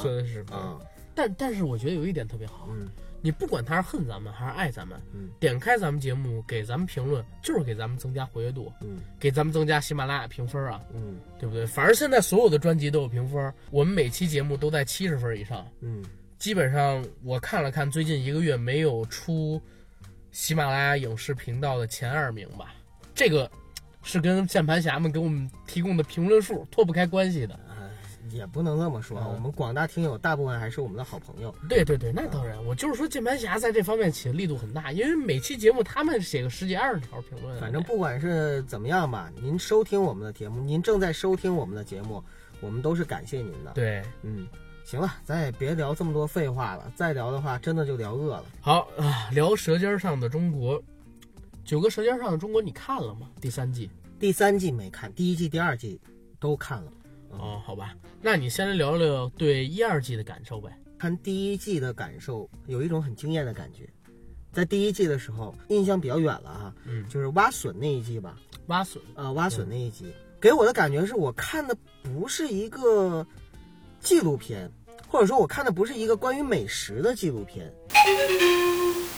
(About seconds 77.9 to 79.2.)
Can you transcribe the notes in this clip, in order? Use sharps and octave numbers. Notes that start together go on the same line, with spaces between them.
G#5
G4
C#5
F#4
F4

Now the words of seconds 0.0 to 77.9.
做的是啊，但但是我觉得有一点特别好，嗯你不管他是恨咱们还是爱咱们，嗯点开咱们节目给咱们评论，就是给咱们增加活跃度，嗯给咱们增加喜马拉雅评分啊，嗯对不对？反正现在所有的专辑都有评分，我们每期节目都在七十分以上。嗯，基本上我看了看，最近一个月没有出喜马拉雅影视频道的前二名吧。这个是跟键盘侠们给我们提供的评论数脱不开关系的。哎，也不能这么说啊。嗯我们广大听友大部分还是我们的好朋友。对对对，那当然，我就是说键盘侠在这方面起的力度很大，因为每期节目他们写个十几二十条评论啊，反正不管是怎么样吧，您收听我们的节目，您正在收听我们的节目，我们都是感谢您的。对。嗯，行了，咱也别聊这么多废话了，再聊的话真的就聊饿了。好啊，聊《舌尖上的中国》，九个《舌尖上的中国》你看了吗？第三季？第三季没看，第一季、第二季都看了。哦，好吧，那你先来聊聊对一二季的感受呗。看第一季的感受，有一种很惊艳的感觉。在第一季的时候，印象比较远了哈，嗯，就是挖笋那一季吧，挖笋，啊、挖笋那一集，给我的感觉是我看的不是一个纪录片，或者说我看的不是一个关于美食的纪录片，